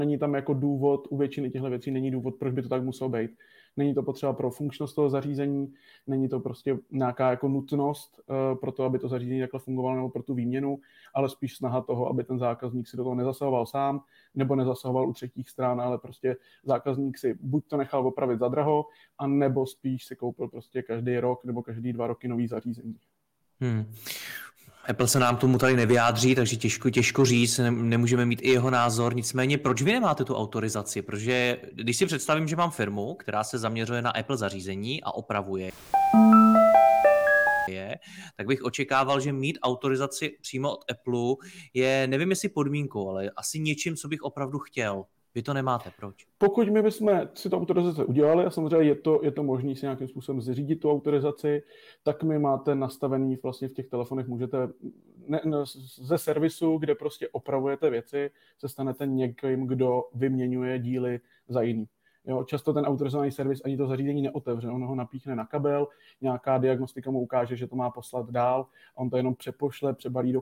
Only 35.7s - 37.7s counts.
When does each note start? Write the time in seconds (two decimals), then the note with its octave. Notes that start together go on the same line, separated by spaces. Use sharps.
35.94 G5
36.14 A3
36.33 E6
36.55 E5
36.74 G5
37.05 D5
37.27 G#6
37.47 G#5